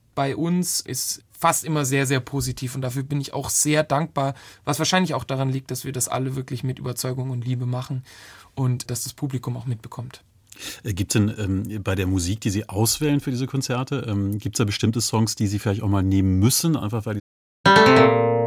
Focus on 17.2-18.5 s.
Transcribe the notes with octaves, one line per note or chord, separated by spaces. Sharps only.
G3
A3
C3
A#2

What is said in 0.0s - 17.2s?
bei uns ist fast immer sehr, sehr positiv und dafür bin ich auch sehr dankbar, was wahrscheinlich auch daran liegt, dass wir das alle wirklich mit Überzeugung und Liebe machen und dass das Publikum auch mitbekommt. Äh, gibt es denn ähm, bei der Musik, die Sie auswählen für diese Konzerte, ähm, gibt es da bestimmte Songs, die Sie vielleicht auch mal nehmen müssen, einfach weil die